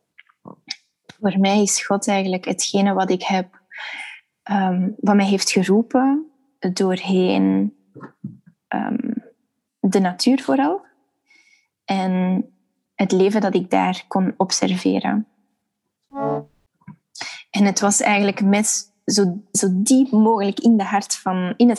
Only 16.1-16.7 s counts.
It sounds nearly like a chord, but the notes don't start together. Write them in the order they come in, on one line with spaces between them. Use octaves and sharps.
C#4 A3 D3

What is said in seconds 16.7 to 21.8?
En het was eigenlijk met zo, zo diep mogelijk in, de hart van, in het